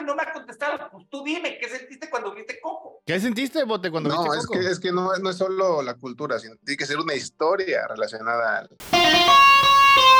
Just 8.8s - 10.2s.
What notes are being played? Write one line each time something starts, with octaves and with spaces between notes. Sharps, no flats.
F4
D#4
F4
C#5
C#5
C5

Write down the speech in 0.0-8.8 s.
y no me ha contestado. Pues tú dime, ¿qué sentiste cuando viste Coco? ¿Qué sentiste, Bote, cuando No, viste es Coco? que, es que no, no es solo la cultura, sino tiene que ser una historia relacionada, al-